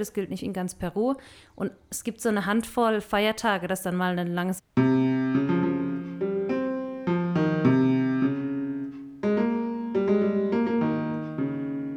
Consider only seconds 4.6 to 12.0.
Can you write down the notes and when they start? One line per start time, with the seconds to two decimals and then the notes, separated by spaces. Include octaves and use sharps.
4.77 C3
5.35 C#3
5.49 F3
5.63 F3
6.21 G3
6.49 C4
7.07 F3
7.35 D#3
7.65 C3
8.22 C#3
9.23 G#3
9.37 A#3
9.95 G3
10.08 G#3
10.21 G3
10.52 A#3
10.67 A#3
10.81 D#3
11.38 C#3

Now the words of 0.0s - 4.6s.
das gilt nicht in ganz Peru. Und es gibt so eine Handvoll Feiertage, dass dann mal ein langes